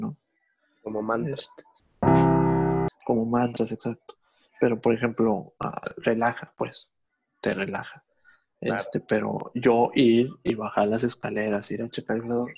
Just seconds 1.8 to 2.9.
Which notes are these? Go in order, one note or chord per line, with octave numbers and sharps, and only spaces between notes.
C2 C3 E3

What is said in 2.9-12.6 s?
como mantras, exacto. Pero, por ejemplo, ah, relaja, pues, te relaja. Este, pero yo ir y bajar las escaleras, ir a checar el reloj,